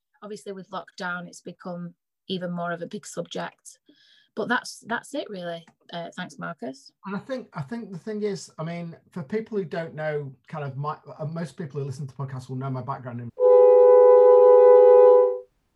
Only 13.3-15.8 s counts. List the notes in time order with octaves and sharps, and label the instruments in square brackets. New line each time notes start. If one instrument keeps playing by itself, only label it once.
[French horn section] G4 G#4 B4